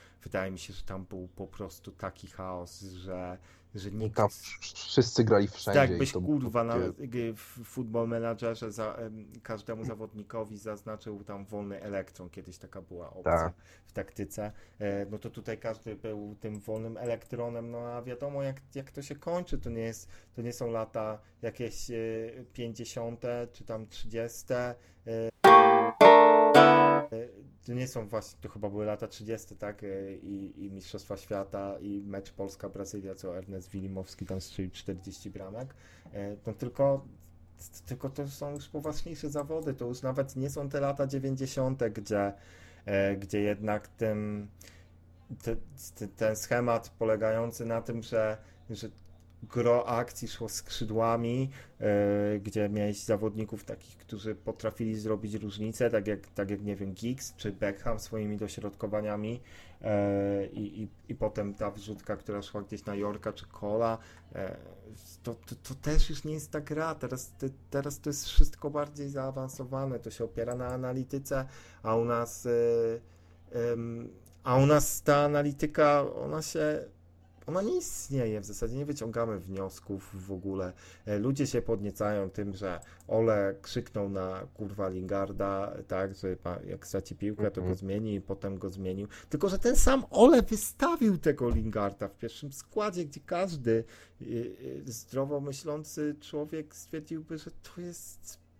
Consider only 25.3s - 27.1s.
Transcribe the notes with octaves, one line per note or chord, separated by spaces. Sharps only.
A2 A#3 G4
A3 D4 A#4
D3 B3 E4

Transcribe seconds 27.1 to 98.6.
to nie są właśnie, to chyba były lata 30, tak, i, i Mistrzostwa Świata i mecz Polska-Brazylia, co Ernest Wilimowski tam strzelił 40 bramek e, no tylko tylko to są już poważniejsze zawody, to już nawet nie są te lata 90., gdzie, e, gdzie jednak ten, ten schemat polegający na tym, że, że gro akcji szło skrzydłami, yy, gdzie miałeś zawodników takich, którzy potrafili zrobić różnicę, tak jak, tak jak nie wiem, Giggs czy Beckham swoimi dośrodkowaniami yy, i, i potem ta wrzutka, która szła gdzieś na Jorka czy Kola, yy, to, to, to, też już nie jest ta gra, teraz, te, teraz to jest wszystko bardziej zaawansowane, to się opiera na analityce, a u nas a u nas ta analityka, ona się ona nie istnieje, w zasadzie nie wyciągamy wniosków w ogóle. E, ludzie się podniecają tym, że Ole krzyknął na kurwa Lingarda, tak, że jak straci piłkę, to go mhm. zmieni i potem go zmienił. Tylko, że ten sam Ole wystawił tego Lingarda w pierwszym składzie, gdzie każdy e, e, zdrowo myślący człowiek stwierdziłby, że to jest